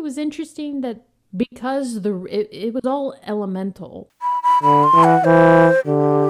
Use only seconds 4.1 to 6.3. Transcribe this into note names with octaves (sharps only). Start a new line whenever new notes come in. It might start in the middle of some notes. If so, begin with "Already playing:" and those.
B5
B5
D3 B5
C6
E3
F#5
E3 C5
D3 G4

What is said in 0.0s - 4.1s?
was interesting that because the it, it was all elemental